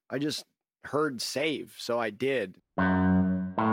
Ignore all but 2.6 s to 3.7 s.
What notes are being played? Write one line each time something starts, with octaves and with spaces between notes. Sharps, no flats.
F#2
A2